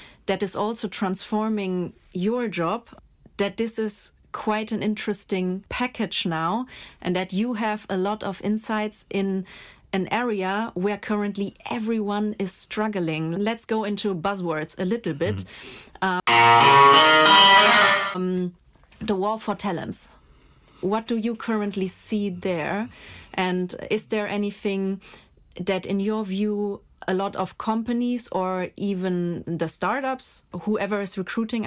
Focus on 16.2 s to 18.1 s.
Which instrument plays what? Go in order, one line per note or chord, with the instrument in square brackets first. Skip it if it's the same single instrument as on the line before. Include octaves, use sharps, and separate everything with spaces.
[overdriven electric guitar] A#2
C#3
D#3
G3
G#3
A#3
G#3
G3